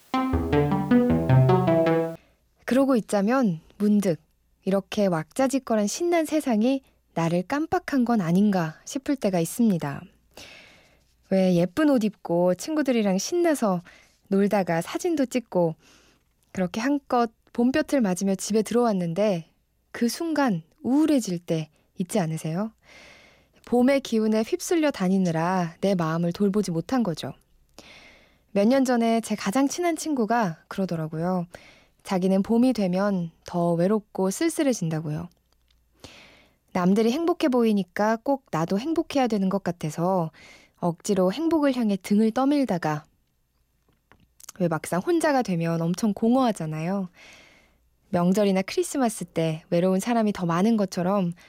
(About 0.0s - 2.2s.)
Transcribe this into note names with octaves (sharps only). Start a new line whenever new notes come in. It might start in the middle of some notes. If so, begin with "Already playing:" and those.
C4
E2
D3
G3
B3
E2
C3
F#3
E3
E3